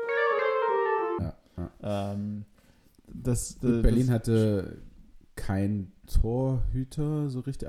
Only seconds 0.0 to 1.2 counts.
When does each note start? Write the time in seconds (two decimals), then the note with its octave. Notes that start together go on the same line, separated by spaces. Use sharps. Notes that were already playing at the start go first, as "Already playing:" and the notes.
Already playing: A#4
0.08 C#5
0.17 D5
0.27 C#5
0.32 G#4
0.39 A4 C5
0.62 A#4
0.70 G4
0.86 A4
1.00 F4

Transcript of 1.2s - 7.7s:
ja, ja. Ähm, das, das, Berlin hatte keinen Torhüter so richtig.